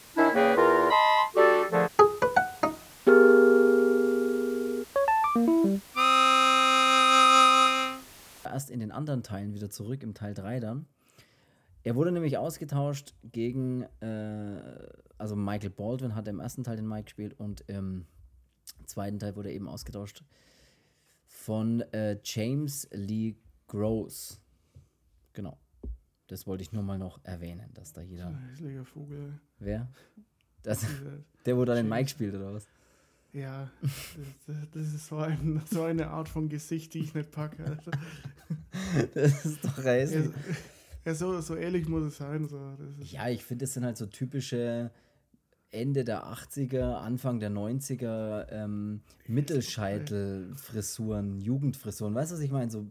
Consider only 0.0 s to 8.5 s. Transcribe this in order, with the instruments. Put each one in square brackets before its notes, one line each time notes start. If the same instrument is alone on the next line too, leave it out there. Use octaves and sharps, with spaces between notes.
[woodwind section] D#3 C#4 D4 E4
E2 C#3 A#3 G#4 B4 G5
E2 F4 A#4
D#5 A5 B5 C6
G3 D4 F#4 G4 A4
A#2 D3 F3 A3 G#4 A4
[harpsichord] G#4
B4
F#5
D#4
[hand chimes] B3 G4 G#4 A#4 F6
[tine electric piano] C#5
A5
D6
A#3
E4
G3
[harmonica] C4 D#6